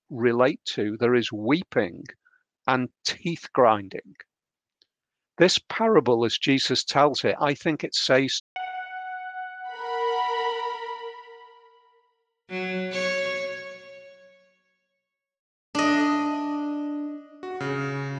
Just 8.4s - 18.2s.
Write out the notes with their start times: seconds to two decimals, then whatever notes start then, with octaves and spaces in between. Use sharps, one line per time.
8.56 F#5
9.69 A#4 B5
12.50 F#3
12.92 C#5
15.75 D4 D#5
17.43 F#4
17.60 C#3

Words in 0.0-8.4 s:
relate to. There is weeping and teeth grinding. This parable, as Jesus tells it, I think it says